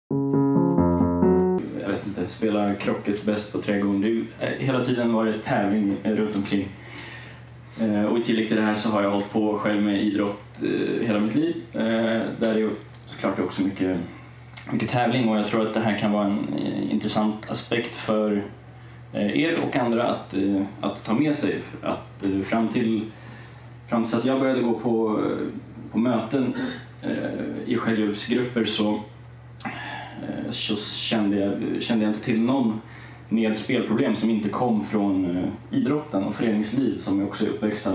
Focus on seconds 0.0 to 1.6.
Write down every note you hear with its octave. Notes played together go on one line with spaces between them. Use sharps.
C#3
C#3
F3
F2
F2
F#3